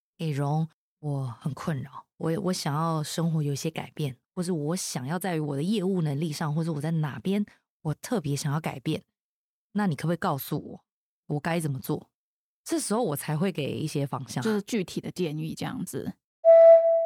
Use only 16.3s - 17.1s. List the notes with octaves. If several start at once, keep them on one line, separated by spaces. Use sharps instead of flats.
E5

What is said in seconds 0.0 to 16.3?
哎，荣，我很困扰，我我想要生活有一些改变，或是我想要在于我的业务能力上，或者我在哪边我特别想要改变，那你可不可以告诉我？我该怎么做？这时候我才会给一些方向，就是具体的建议这样子。